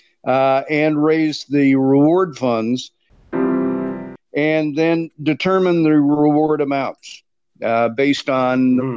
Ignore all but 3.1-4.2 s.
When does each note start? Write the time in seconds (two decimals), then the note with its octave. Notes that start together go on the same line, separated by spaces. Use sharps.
3.33 C3 E3 F3 G3 C4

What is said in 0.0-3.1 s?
uh, and raise the reward funds